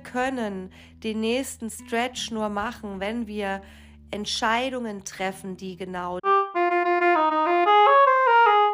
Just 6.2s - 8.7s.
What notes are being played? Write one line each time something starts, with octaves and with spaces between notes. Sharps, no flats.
G4
F4
F4
F4
F4
D#4
D#4
F4
G#4
C#5
C5
A#4
G#4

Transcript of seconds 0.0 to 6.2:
können den nächsten Stretch nur machen, wenn wir Entscheidungen treffen, die genau